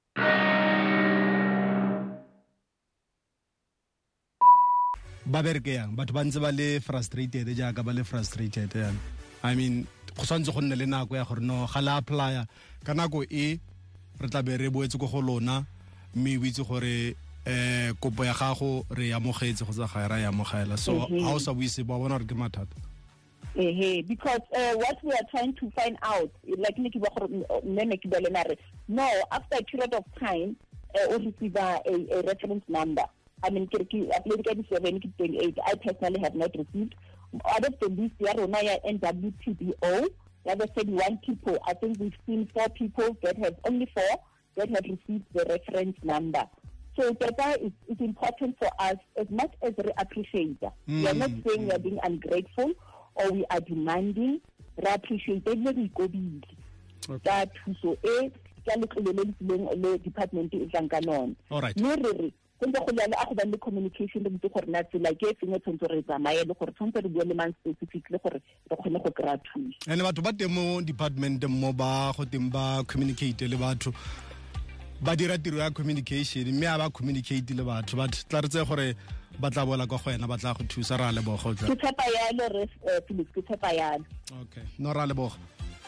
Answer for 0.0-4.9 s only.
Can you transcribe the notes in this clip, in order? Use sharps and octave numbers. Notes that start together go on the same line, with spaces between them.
C2 D#4
B5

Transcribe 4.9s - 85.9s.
ba bereke yang? Batho ba ntse ba le frustrated jaaka ba le frustrated yan i mean go tshwanetse go nne le nako ya gore no ga le applya. Ka nako e re tla be re boetse ko go lona mme o itse gore eh kopo ya gago re amogetse go tsa ga ra amogela. So Mhm. ha o sa buise ba bona gore ke mathata. Ehe, because uh, what we are trying to find out, like ne ke bua gore mme ne ke bua le re, no, after a period of time, uh, o receive a, a reference number. I mean, ke applied ka 7 ke 28. I personally have not received. Out of the list, ya rona ya NWTBO, there were 31 people. I think we've seen four people that have only four that have received the reference number. So that is it's important for us as much as we appreciate that. We are not Mm, saying we are being ungrateful or we are demanding. Re appreciate le re ikobile ka thuso e ka letlole le le department e tlang ka. Alright. Mme re re go ntse go jalo a go ba le communication le botse gore na tsela ke e feng e tshwanetse re tsamaye le gore tshwanetse re bue le man specific le gore re kgone go kry-a thuso. and batho ba teng mo department mo ba go teng ba communicate le batho ba dira tiro ya communication mme a ba communicate le batho but tla re tse gore ba tla boela kwa go wena ba tla go thusa ra leboga o Ke tshepa yalo re eh, Felix ke tshepa yalo. okay no ra leboga